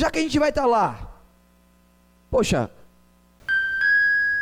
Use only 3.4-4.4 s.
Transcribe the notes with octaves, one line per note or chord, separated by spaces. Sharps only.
G6
G#6